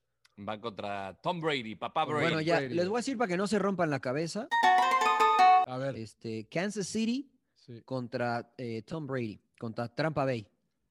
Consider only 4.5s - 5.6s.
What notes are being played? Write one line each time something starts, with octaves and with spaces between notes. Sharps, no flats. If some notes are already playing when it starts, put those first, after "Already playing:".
A#5
F#4 A5
B5
C5
C6
A4 D#6
A4 D#6
F#4